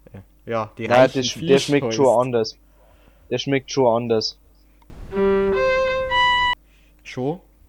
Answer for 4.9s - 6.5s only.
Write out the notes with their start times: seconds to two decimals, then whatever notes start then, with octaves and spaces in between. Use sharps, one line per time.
5.13 G3
5.54 C5
6.11 B5